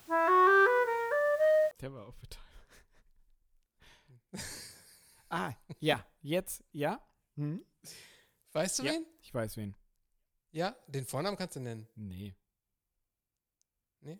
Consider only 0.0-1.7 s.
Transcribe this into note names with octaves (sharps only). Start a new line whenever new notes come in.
E4
F#4
G4
B4
A#4
D5
D#5